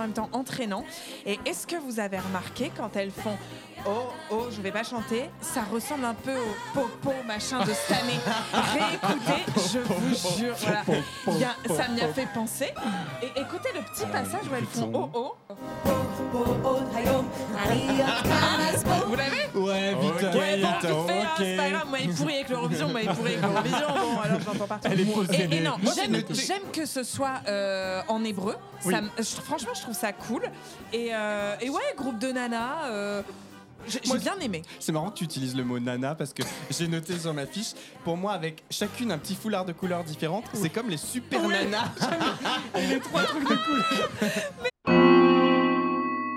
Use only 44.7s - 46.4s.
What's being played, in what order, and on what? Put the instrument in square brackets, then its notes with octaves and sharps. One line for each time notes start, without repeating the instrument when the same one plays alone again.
[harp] G#2 B3 [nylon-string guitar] F3 [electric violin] C4 [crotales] C#6 B6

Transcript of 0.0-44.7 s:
même temps entraînant. Et est-ce que vous avez remarqué quand elles font Oh, oh, je vais pas chanter, ça ressemble un peu au popo machin de cette année. Réécoutez, je vous jure, voilà. Ça m'y a fait penser. Et écoutez le petit passage où elles font Oh, oh. Vous l'avez Ouais, vite. vite. Ouais, bon, vite, vite fait, hein, c'est pas grave. Moi, il pourrit avec l'Eurovision, moi, il pourrit avec l'Eurovision. Bon, alors je l'entends partout. Elle est Et, possédée. et non, j'aime j'aime que ce soit euh, en hébreu. Oui. Ça me- je- franchement, je trouve ça cool. Et, euh, et ouais, groupe de nanas. euh, j'ai j'ai Moi, bien aimé. C'est marrant que tu utilises le mot nana parce que j'ai noté sur ma fiche, pour moi, avec chacune un petit foulard de couleurs différentes, c'est comme les super nanas. les trois trucs de couleur.